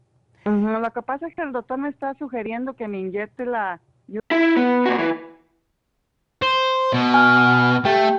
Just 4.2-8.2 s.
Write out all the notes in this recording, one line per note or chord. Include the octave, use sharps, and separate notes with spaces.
E4
B3
A#2 F#4
E3
C5
B2
G#5 F6
A3 G4 G5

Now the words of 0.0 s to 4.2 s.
Lo que pasa es que el doctor me está sugiriendo que me inyecte la, yo